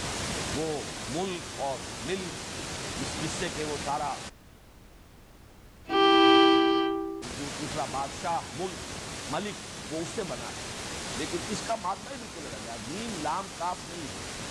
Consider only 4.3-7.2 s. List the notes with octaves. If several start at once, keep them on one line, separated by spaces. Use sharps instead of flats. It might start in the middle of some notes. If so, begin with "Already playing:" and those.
E4 G4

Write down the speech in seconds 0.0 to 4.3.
وہ ملک اور ملک جس سے کہ وہ سارا